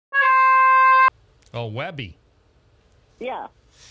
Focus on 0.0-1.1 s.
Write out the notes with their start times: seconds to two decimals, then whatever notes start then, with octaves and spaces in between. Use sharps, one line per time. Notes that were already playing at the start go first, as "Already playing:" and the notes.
0.14 C#5
0.22 C5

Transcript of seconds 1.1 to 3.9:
Oh, Webby. Yeah.